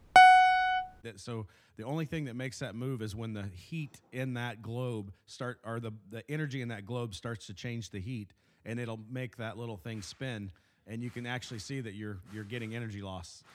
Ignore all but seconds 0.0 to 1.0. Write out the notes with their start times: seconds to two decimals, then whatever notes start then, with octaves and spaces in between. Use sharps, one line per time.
0.16 F#5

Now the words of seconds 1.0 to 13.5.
That so the only thing that makes that move is when the heat in that globe start or the the energy in that globe starts to change the heat, and it'll make that little thing spin and you can actually see that you're you're getting energy loss.